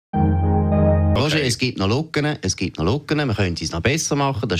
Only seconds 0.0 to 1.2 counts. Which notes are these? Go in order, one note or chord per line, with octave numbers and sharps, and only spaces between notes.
F2 D#3 G#3 G5
F2 D#3 G#3
F2 D#3 G#3 D#5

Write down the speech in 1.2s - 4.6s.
Okay. es gibt noch Lücken, es gibt noch Lücken, man könnte es noch besser machen, das